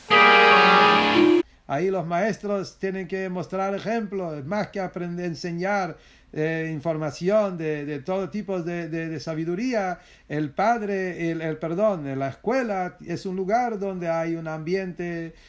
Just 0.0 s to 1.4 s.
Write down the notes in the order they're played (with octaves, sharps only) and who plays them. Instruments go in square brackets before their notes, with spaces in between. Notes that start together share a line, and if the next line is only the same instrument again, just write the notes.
[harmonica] G3 G#4 [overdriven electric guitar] A#3 [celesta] D#6 B6
[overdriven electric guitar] F#4 C#5
A2 D4
[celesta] D#4 F4